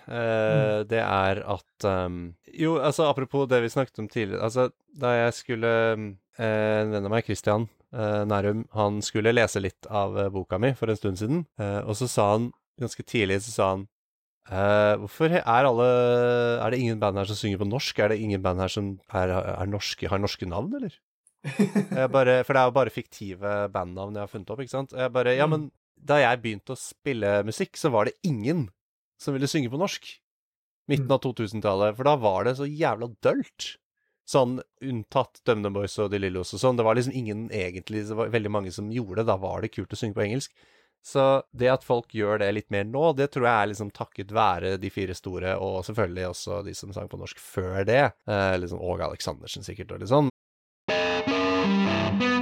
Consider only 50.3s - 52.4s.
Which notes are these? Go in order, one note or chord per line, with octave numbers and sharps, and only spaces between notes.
A4 D#5
C#4 A#4
G3
G2 E4
B3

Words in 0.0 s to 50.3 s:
Eh, Det er at um, Jo, altså apropos det vi snakket om tidligere. Altså, da jeg skulle eh, En venn av meg, Christian eh, Nærum, han skulle lese litt av eh, boka mi for en stund siden, eh, og så sa han ganske tidlig så sa han Uh, Hvorfor er alle Er det ingen band her som synger på norsk? Er det ingen band her som er, er norske, har norske navn, eller? Bare, for det er jo bare fiktive bandnavn jeg har funnet opp, ikke sant? Jeg bare, ja, men da jeg begynte å spille musikk, så var det ingen som ville synge på norsk. Midten av 2000-tallet, for da var det så jævla dølt. Sånn unntatt DumDum Boys og De Lillos og sånn. Det var liksom ingen egentlig Det var veldig mange som gjorde det. Da var det kult å synge på engelsk. Så det at folk gjør det litt mer nå, det tror jeg er liksom takket være de fire store, og selvfølgelig også de som sang på norsk før det. Eh, liksom Åge Aleksandersen sikkert, og litt sånn.